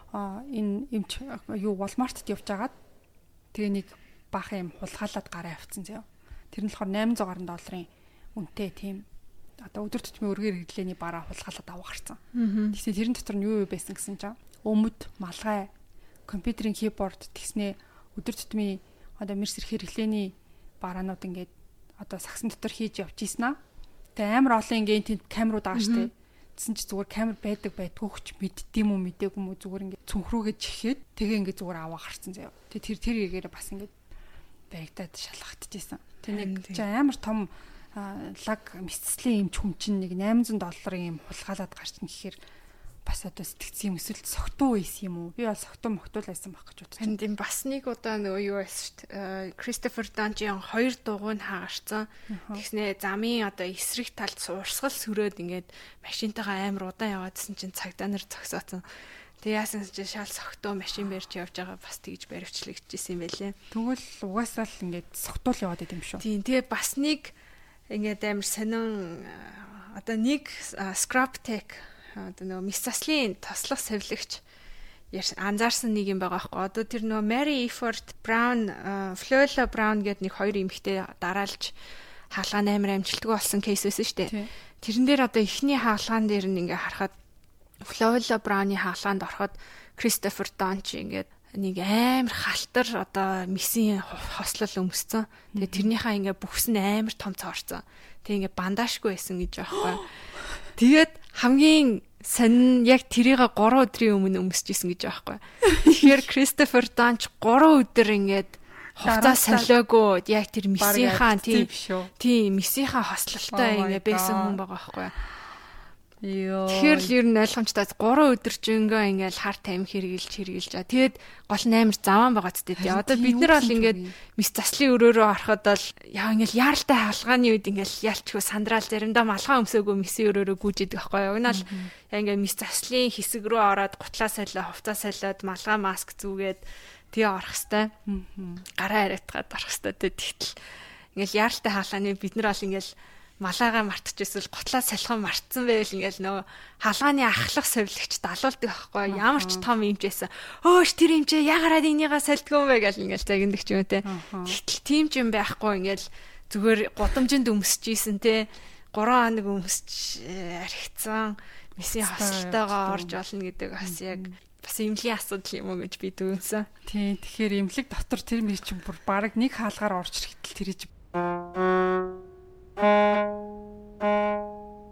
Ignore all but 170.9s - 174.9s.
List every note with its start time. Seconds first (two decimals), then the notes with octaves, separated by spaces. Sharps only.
171.15 F3
171.56 F#3
172.79 G#3
174.01 G#3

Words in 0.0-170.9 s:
энэ эмч юу Walmart-т явж агаад тэгээ нэг баах юм хулгайлаад гараа авцсан заяа. Тэр нь болохоор 800 гаруй долларын үнэтэй тийм одоо өдөр тутмын өргөр хэрэглээний бараа хулгайлаад авах гарсан. Тэгсэн тэрэн дотор нь юу юу байсан гэсэн чинь өмд, малгай, компьютерийн keyboard тэгснээ өдөр тутмын одоо мэрс хэрэглээний бараанууд ингээд одоо сагсан дотор хийж явж ийсэн аа. Тэгээ амар олон ингээд тэнд камерууд байгаа штэ. Тэсэн чи зүгээр камер байдаг байдгүй ч мэддэм үү мэдээгүй юм уу зүгээр ингээд цүнхрүүгээ чихээд тэгээ ингээд зүгээр аваа гарцсан заяа. Тэгээ тэр тэр игээр бас ингээд баригдаад шалгагдчихсан. Тэр нэг чи амар том лаг мэдслийн эмч хүн чинь нэг 800 долларын юм хулгайлаад гарч ин гэхээр бас одоо сэтгцэн юм эсвэл согтуу байсан юм уу? Би бол согтуу мохтуул байсан байх гэж бодож байна. Энд бас нэг удаа нөгөө юу байсан шүү дээ. Кристофер Данжин хоёр дугуйн хаагарсан. Тэгснээ замын одоо эсрэг талд урсгал сүрөөд ингээд машинтайгаа амар удаан яваадсэн чинь цагдаа нар зогсооцсон. Тэг яасан чи шал согтуу машин барьж явж байгаа бас тэгж баривчлагдчихсэн юм байлээ. Тэгвэл угаасаа л ингээд согтуул яваад идэм шүү. Тийм тэгээ бас нэг ингээд амар сонин одоо нэг scrap tech одоо нөгөө мис заслын тослох савлагч анзаарсан нэг юм байгаа байхгүй. Одоо тэр нөгөө Mary Effort Brown, Flora Brown гэдэг нэг хоёр эмэгтэй дараалж хаалгаа амар амжилтгүй болсон кейс байсан шүү дээ. Тэрэн дээр одоо эхний хаалгаан дээр нь ингээ харахад Flora Brown-ы хаалгаанд ороход Christopher Donch ингээд нэг амар халтар одоо мисийн хослол өмсцөн. Тэгээ тэрнийхээ ингээ бүхс нь амар том цоорцсон. Тэгээ ингээ бандажгүй байсан гэж байхгүй. Тэгээд хамгийн сонин яг тэрийг 3 өдрийн өмнө өмсөжсэн гэж байхгүй. Тэгэхээр Кристофер Данч 3 өдөр ингээд хугацаа солиогүй яг тэр мисийнхаа тийм тийм мисийнхаа хослолтой ингээ байсан хүн байгаа байхгүй. Йоо. Тэгэхээр л ер нь ойлгомжтой 3 өдөржингөө ингээл хар тайм хэрглэж хэрглэж аа. Тэгээд гол нь амар заваан байгаа ч тий. Одоо бид нар бол ингээд мис заслын өрөөрөө ороход бол яа ингээл яаралтай хаалгааны үед ингээл ялчгүй сандраал заримдаа малгай өмсөөгөө мисийн өрөөрөө гүйжэдэг байхгүй юу. Бол яа ингээд мис заслын хэсэг рүү ороод гутлаа солио, хувцас солиод малгай маск зүгээд тэгээ орох хэвээр. Гараа яриатгаад орох хэвээр. Тэгтэл ингээл яаралтай хаалгааны бид нар бол ингээл малаагаа мартчихэсвэл готлаа салхин мартсан байвал ингээл нөгөө халгааны ахлах совилогч далуулдаг байхгүй ямар ч том юмч байсан. Өөш тэр юм чи ягараад энийгээ сальдгүй юм бэ гэл ингээл загиндаг ч юм те. Гэтэл тийм ч юм байхгүй ингээл зүгээр гудамжинд өмсөж ийсэн те. 3 хоног өмсөж э, архицсан. Месийн хосолтойгоо орж олно гэдэг бас яг бас эмнэлгийн асуудал юм уу гэж би дүүнсэн. Тий, тэгэхээр эмнэлэг дотор тэр мэр чинь бүр баг нэг хаалгаар орж ирэхдээ тэр чинь